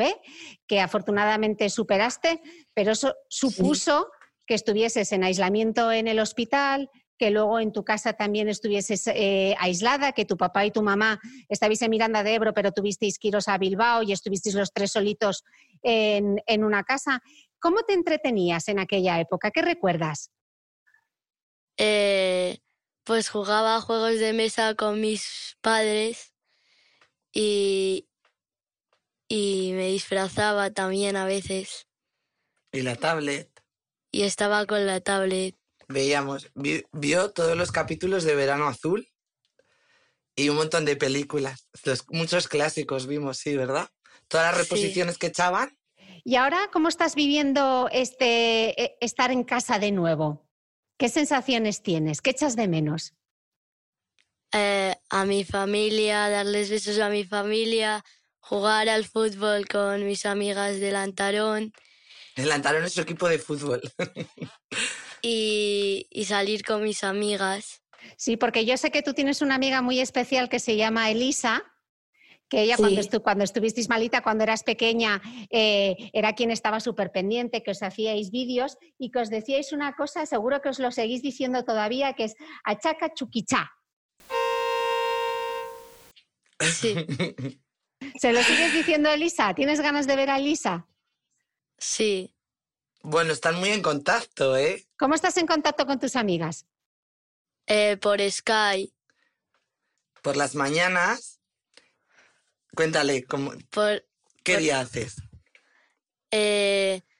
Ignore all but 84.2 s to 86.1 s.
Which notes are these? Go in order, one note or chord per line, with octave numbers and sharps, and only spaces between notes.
A#4 C5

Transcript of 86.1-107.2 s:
Sí. ¿Se lo sigues diciendo a Elisa? ¿Tienes ganas de ver a Elisa? Sí. Bueno, están muy en contacto, ¿eh? ¿Cómo estás en contacto con tus amigas? Eh, por Sky. Por las mañanas. Cuéntale, ¿cómo? Por, ¿Qué día haces? Eh,